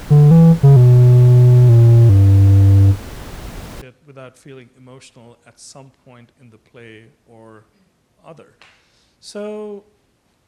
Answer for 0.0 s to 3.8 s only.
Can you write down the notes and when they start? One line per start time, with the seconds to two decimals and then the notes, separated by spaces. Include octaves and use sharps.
0.10 D3
0.31 E3
0.63 C#3
0.76 B2
1.69 A#2
2.09 G2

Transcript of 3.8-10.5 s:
it without feeling emotional at some point in the play or other. So